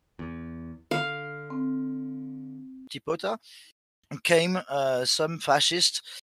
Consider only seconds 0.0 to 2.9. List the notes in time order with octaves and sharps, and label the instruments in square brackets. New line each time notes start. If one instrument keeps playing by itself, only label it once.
[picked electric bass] E2
[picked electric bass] D3 [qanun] F5
[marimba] C4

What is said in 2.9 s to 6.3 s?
Tipota, came uh, some fascists,